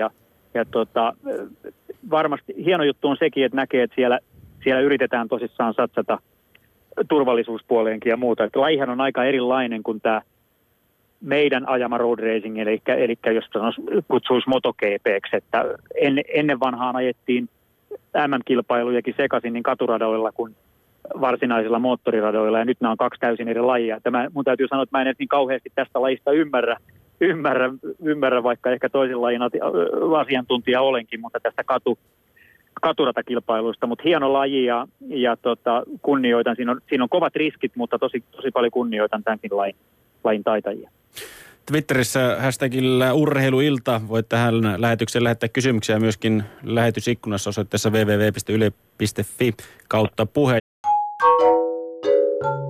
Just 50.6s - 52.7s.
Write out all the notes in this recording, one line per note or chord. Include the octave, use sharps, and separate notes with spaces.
G#5
B4 A#5 C#6 D6 G6
E4 B4 D5 F#5 A#5
D#4 G4 G#4 B4 C#5
C#3 A5